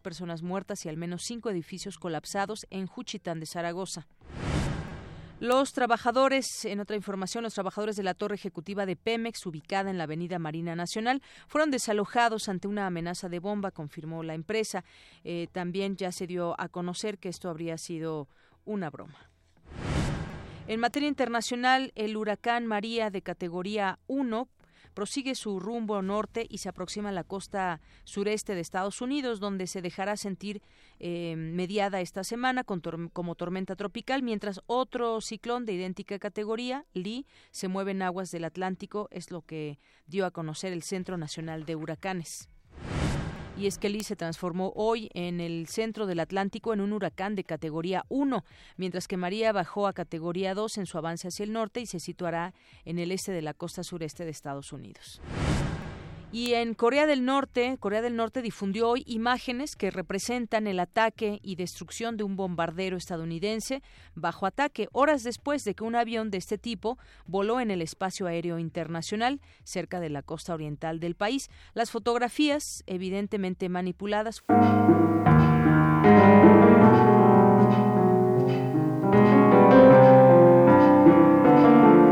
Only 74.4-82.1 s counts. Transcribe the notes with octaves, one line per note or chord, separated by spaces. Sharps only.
G#2 A#3
E3
D#2
D#3
G#2 G#3
G3
G#3
E3 A3
A#3
B2 A3
G#3
G3
G3
B2 G#3
F#3
C3
D#3
G3
B2 G#3
C#4
G3 B3
C4
C3 C4
F3
G2
E3
D3 B3
A#3
F3 A3